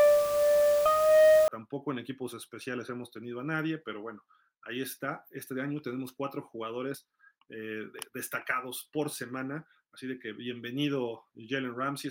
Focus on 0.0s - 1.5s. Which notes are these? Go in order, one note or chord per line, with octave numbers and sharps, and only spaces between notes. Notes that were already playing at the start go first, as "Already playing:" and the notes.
Already playing: D5
D#5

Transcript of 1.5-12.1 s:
Tampoco en equipos especiales hemos tenido a nadie, pero bueno, ahí está. Este año tenemos cuatro jugadores eh, destacados por semana. Así de que bienvenido Jalen Ramsey.